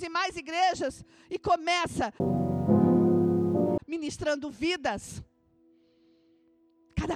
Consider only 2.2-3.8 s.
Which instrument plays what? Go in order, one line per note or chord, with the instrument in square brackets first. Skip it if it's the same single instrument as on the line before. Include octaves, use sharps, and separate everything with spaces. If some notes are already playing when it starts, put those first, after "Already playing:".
Already playing: [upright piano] F#2 C#3 E3 G3 B3
G#2 F3 G#3 B3
A#2 F#3 A#3 D4